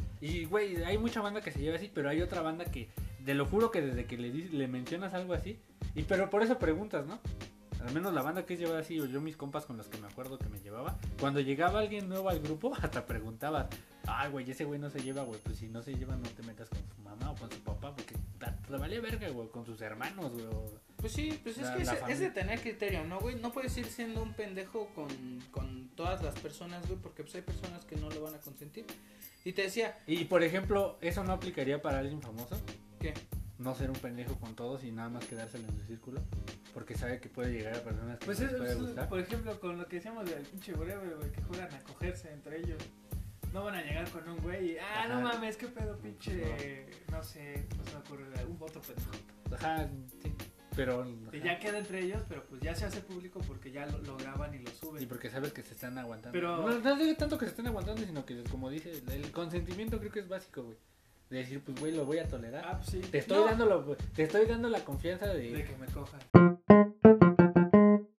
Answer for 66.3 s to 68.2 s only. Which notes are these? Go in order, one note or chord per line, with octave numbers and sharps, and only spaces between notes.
F3
G#3
A3
F3
F3
F3
G#3